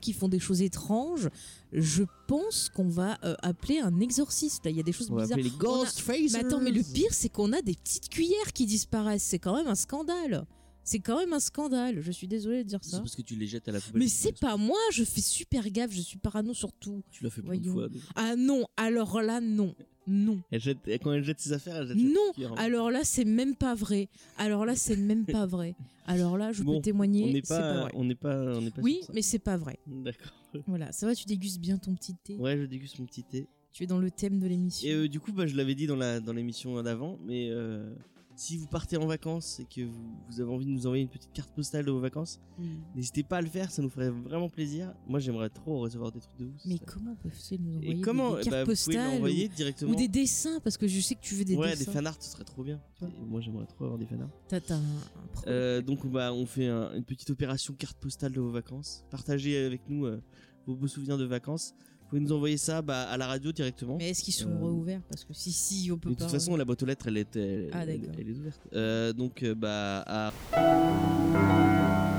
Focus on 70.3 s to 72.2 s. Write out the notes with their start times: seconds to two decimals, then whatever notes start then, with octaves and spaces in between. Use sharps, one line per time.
70.53 E5
70.56 E3 F#5
70.72 E3
70.88 G2
71.03 E3
71.19 E3
71.35 G2
71.50 E3 F#5
71.65 E3
71.80 G2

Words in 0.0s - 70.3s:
qui font des choses étranges. Je pense qu'on va euh, appeler un exorciste. Là, il y a des choses On va bizarres. appeler les On a-. Mais attends, mais le pire, c'est qu'on a des petites cuillères qui disparaissent. C'est quand même un scandale. C'est quand même un scandale. Je suis désolée de dire C'est ça. parce que tu les jettes à la poubelle. Mais c'est pas moi, je fais super gaffe, je suis parano sur tout. Tu l'as fait plein de fois. Ah non, alors là, non. Non. Elle jette, quand elle jette ses affaires, elle jette Non, cuillère. alors là, c'est même pas vrai. Alors là, c'est même pas vrai. Alors là, je Bon, peux témoigner, on n'est c'est pas pas, vrai. on n'est pas, on n'est pas. Oui, mais c'est pas vrai. D'accord. Voilà, ça va, tu dégustes bien ton petit thé. Ouais, je déguste mon petit thé. Tu es dans le thème de l'émission. Et euh, du coup, bah, je l'avais dit dans la dans l'émission d'avant, mais euh, si vous partez en vacances et que vous, vous avez envie de nous envoyer une petite carte postale de vos vacances, Oui. n'hésitez pas à le faire, ça nous ferait vraiment plaisir. Moi, j'aimerais trop recevoir des trucs de vous. Mais comment peuvent-ils nous envoyer et comment des, Eh cartes bah, pouvez postales ou, directement. ou des dessins Parce que je sais que tu veux des ouais, des dessins. fanarts, ce serait trop bien. Ouais. Moi, j'aimerais trop avoir des fanarts. T'as un, un Euh, donc bah on fait un- une petite opération carte postale de vos vacances. Partagez avec nous euh, vos beaux souvenirs de vacances. Vous pouvez nous envoyer ça bah, à la radio directement. Mais est-ce qu'ils sont euh, réouverts Parce que si, si, on peut Mais de pas. toute façon, la boîte aux lettres, elle est, elle, Ah, elle- d'accord. elle est ouverte. Euh, donc, euh, bah, à